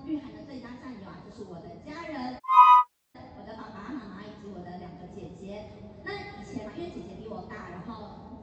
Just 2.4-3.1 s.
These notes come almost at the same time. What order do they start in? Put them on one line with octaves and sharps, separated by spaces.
C6 D#6 B5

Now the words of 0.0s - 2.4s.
玉涵的最佳战友啊，就是我的家人，